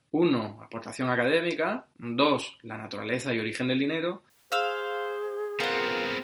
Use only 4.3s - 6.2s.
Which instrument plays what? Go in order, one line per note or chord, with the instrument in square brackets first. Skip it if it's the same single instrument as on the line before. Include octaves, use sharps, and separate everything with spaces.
[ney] G#4 [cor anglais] C5 [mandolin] F5 E6
[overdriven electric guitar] B3 C4 [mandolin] F4 F#5 [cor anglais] A#4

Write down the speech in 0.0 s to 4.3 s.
1. Aportación académica. 2. La naturaleza y origen del dinero.